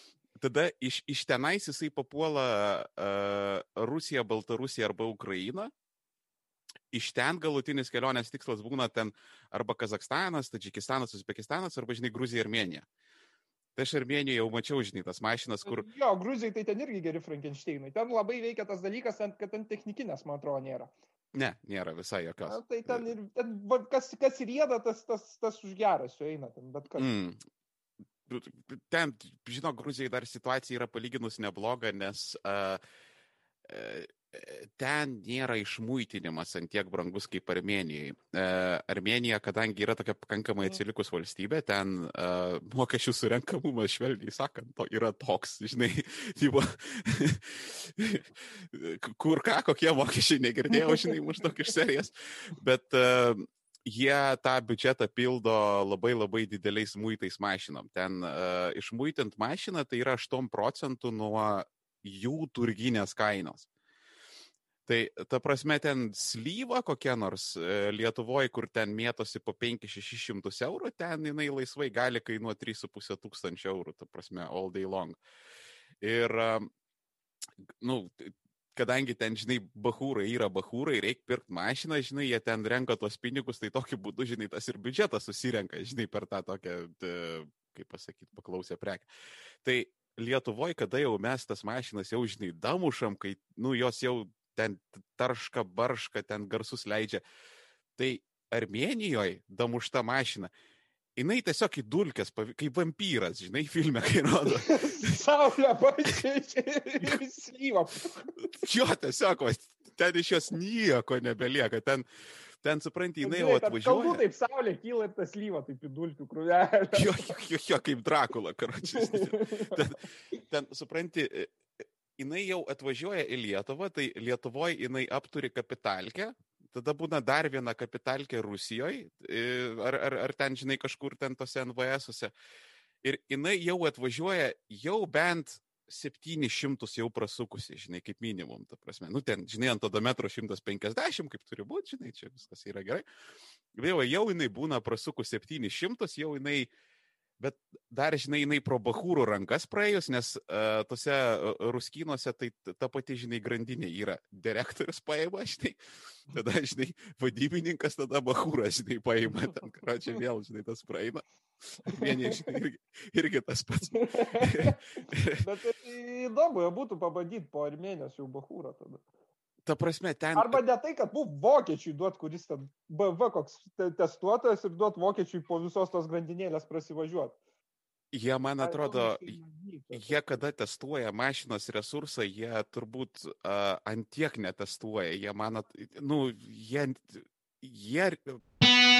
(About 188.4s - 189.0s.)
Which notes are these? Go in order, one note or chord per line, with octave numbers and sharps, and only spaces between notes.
B3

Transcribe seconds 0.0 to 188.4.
Tada iš, iš tenais jisai papuola uh, Rusija, Baltarusija arba Ukraina. Iš ten galutinis kelionės tikslas būna ten arba Kazakstanas, Tadžikistanas, Uzbekistanas, arba, žinai, Gruzija, Armenija. Tai aš Armenijoje jau mačiau, žinai, tas mašinas, kur... Jo, Gruzijai tai ten irgi geri Frankensteinai. Ten labai veikia tas dalykas, kad ten technikinės, man atrodo, nėra. Ne, nėra visai jokios. Na, tai ten, ir, ten kas, kas rieda, tas, tas, tas už geras sueina ten, bet kas. Mm. Ten, žinau, Gruzijai dar situacija yra palyginus nebloga, nes uh, ten nėra išmuitinimas ant tiek brangus kaip Armenijai. E, Armenija, kadangi yra tokia pakankamai mhm. atsilikus valstybė, ten e, mokesčių surenkamumas, švelniai sakant, to yra toks, žinai, tyvo, kur ką, kokie mokesčiai negirdėjau, žinai, maždaug iš serijos. Bet e, jie tą biudžetą pildo labai labai dideliais muitais mašinom. Ten uh, išmuitint mašiną tai yra 8 procentų nuo jų turginės kainos. Tai ta prasme, ten slyva kokia nors e, Lietuvoje, kur ten mėtosi po 5-600 eurų, ten jinai laisvai gali kainuoti 3,5 tūkstančio eurų, ta prasme, all day long. Ir, nu, kadangi ten, žinai, bahūrai yra bahūrai, reikia pirkti mašiną, žinai, jie ten renka tuos pinigus, tai tokiu būdu, žinai, tas ir biudžetas susirenka, žinai, per tą tokią, kaip pasakyti, paklausę prekę. Tai Lietuvoje, kada jau mes tas mašinas jau, žinai, damušam, kai, nu, jos jau ten tarška, barška, ten garsus leidžia. Tai Armenijoje damušta mašina, jinai tiesiog į dulkes, kaip vampyras, žinai, filme, kai rodo. Saulė pačiai slyva. Jo, tiesiog, ten iš jos nieko nebelieka. Ten, ten supranti, jinai jau atvažiuoja. Galbūt taip saulė kyla ir tas lyva taip į dulkių krūvelę. Jo, jo, jo, jo kaip Drakula, karočiui. Ten, ten, supranti, jinai jau atvažiuoja į Lietuvą, tai Lietuvoje jinai apturi kapitalkę, tada būna dar viena kapitalkė Rusijoje, ar, ar, ar ten, žinai, kažkur ten tose NVS-uose. Ir jinai jau atvažiuoja jau bent 700 jau prasukusi, žinai, kaip minimum, ta prasme. Nu, ten, žinai, ant odometro 150, kaip turi būti, žinai, čia viskas yra gerai. Vėl jau jinai būna prasukus 700, jau jinai uh, bet dar, žinai, jinai pro bahūrų rankas praėjus, nes uh, tose uh, ruskynuose tai ta pati, žinai, grandinė yra. Direktorius paima, žinai, tada, žinai, vadybininkas, tada bahūras, žinai, paima, ten, ką čia vėl, žinai, tas praeina. Vieni, žinai, irgi, irgi tas pats. bet tai įdomu, būtų pabandyti po Armenijos jau bahūrą tada ta prasme, ten. Arba ne tai, kad buvo vokiečiui duot, kuris ten BV koks testuotojas ir duot vokiečiui po visos tos grandinėlės prasivažiuoti. Jie, man atrodo, jie kada testuoja mašinos resursą, jie turbūt uh, antiek netestuoja. Jie, man, at, nu, jie, jie